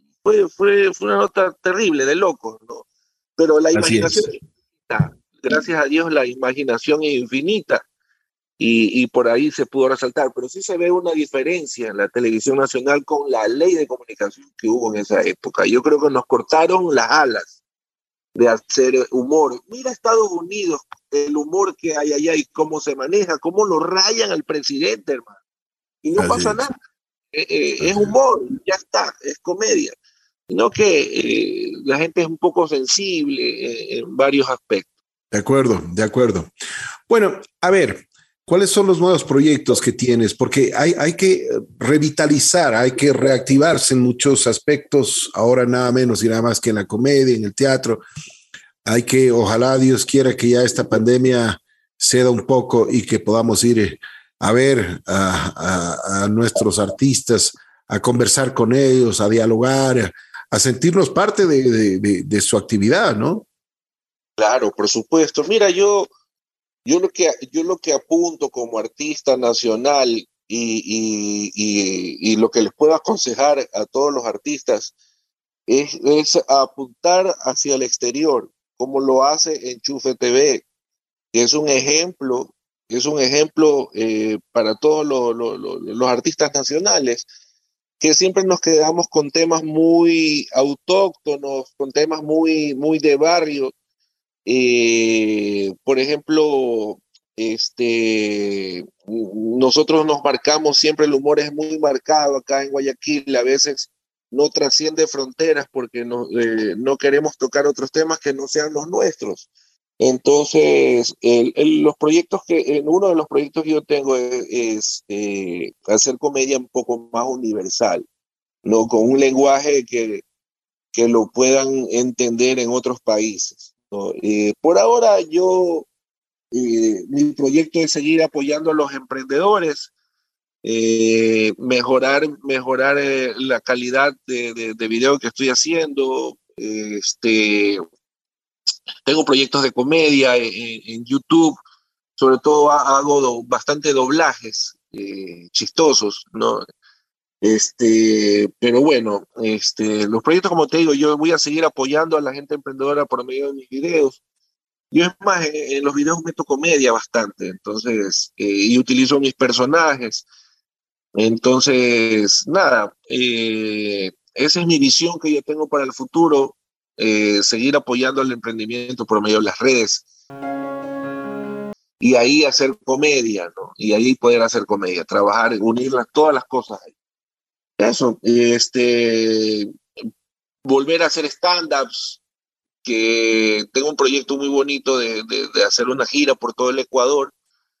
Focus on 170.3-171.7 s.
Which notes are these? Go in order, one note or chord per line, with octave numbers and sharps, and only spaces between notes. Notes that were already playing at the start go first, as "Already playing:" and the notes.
Already playing: C#3
C#4 F5
C#4
C#4
C#3
G#3
G#3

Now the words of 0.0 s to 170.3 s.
fue, fue, fue una nota terrible, de locos, ¿no? Pero la imaginación es. infinita, gracias a Dios la imaginación es infinita. Y, y, por ahí se pudo resaltar, pero sí se ve una diferencia en la televisión nacional con la ley de comunicación que hubo en esa época. Yo creo que nos cortaron las alas de hacer humor. Mira Estados Unidos, el humor que hay allá y cómo se maneja, cómo lo rayan al presidente, hermano. Y no pasa nada. Eh, eh, es humor, ya está, es comedia. Sino que eh, la gente es un poco sensible en varios aspectos. De acuerdo, de acuerdo. Bueno, a ver, ¿cuáles son los nuevos proyectos que tienes? Porque hay, hay que revitalizar, hay que reactivarse en muchos aspectos, ahora nada menos y nada más que en la comedia, en el teatro hay que, ojalá Dios quiera que ya esta pandemia ceda un poco y que podamos ir a ver a, nuestros artistas, a conversar con ellos, a dialogar, a sentirnos parte de, su actividad, ¿no? Claro, por supuesto. Mira, yo, yo, lo, que, yo lo que apunto como artista nacional y, y, lo que les puedo aconsejar a todos los artistas es, apuntar hacia el exterior como lo hace Enchufe TV, que es un ejemplo, es un ejemplo eh, para todos los artistas nacionales, que siempre nos quedamos con temas muy autóctonos, con temas muy, muy de barrio, eh, por ejemplo, este, nosotros nos marcamos, siempre el humor es muy marcado acá en Guayaquil, a veces no trasciende fronteras porque no, eh, no queremos tocar otros temas que no sean los nuestros. Entonces, los proyectos que, uno de los proyectos que yo tengo es, eh, hacer comedia un poco más universal, ¿no? Con un lenguaje que, que lo puedan entender en otros países. Eh, por ahora yo, eh, mi proyecto es seguir apoyando a los emprendedores, eh, mejorar, mejorar la calidad de, de, video que estoy haciendo. Este, tengo proyectos de comedia en, YouTube, sobre todo hago bastante doblajes chistosos, ¿no? Este, pero bueno, este, los proyectos, como te digo, yo voy a seguir apoyando a la gente emprendedora por medio de mis videos. Yo es más, en, los videos meto comedia bastante, entonces, eh, y utilizo mis personajes. Entonces, nada, eh, esa es mi visión que yo tengo para el futuro, eh, seguir apoyando el emprendimiento por medio de las redes